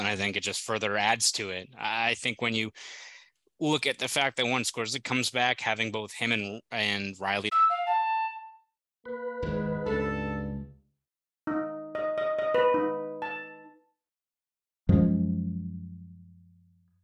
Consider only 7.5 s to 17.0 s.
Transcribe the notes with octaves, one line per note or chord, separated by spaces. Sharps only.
E6
F5
A5
A#3 B4
G#1 E2 G#2
C#2 G2 A4
D#4
D#5
D#5
D#5
B4
D#4
A5
F#2 F3 G#3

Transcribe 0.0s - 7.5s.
And I think it just further adds to it. I think when you look at the fact that once Grzelcyk comes back, having both him and and Reilly